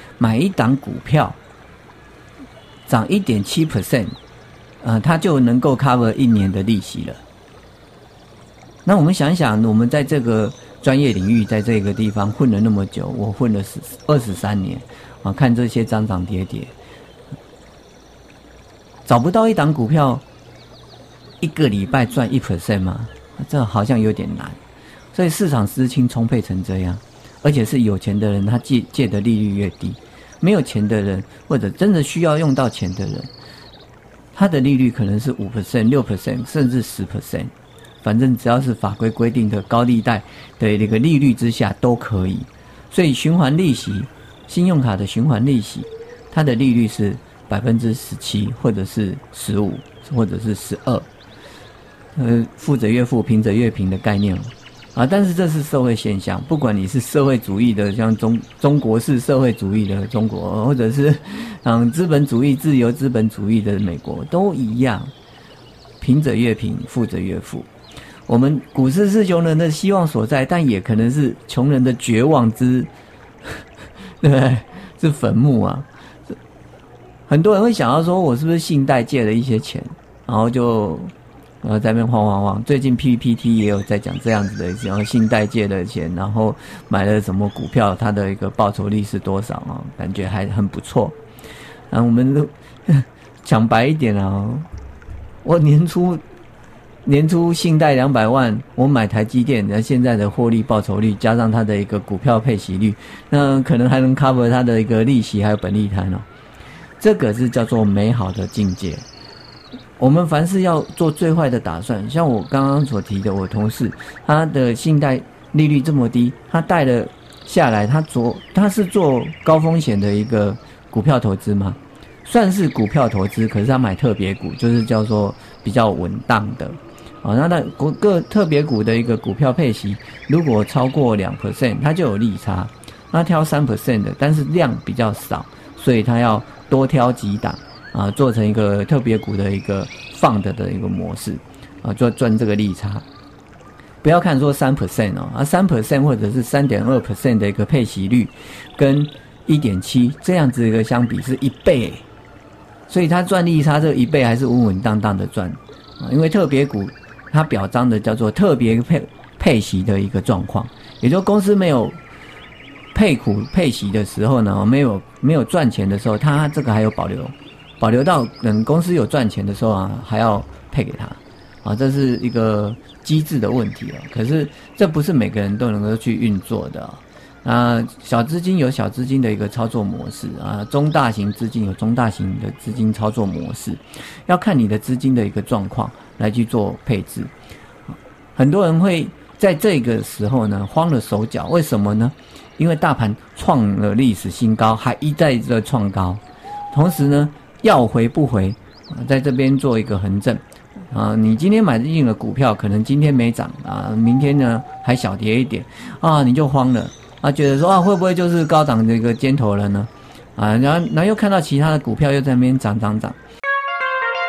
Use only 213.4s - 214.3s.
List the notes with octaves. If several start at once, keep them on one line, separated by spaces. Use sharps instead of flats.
C#5
F5
C5
A#4
F5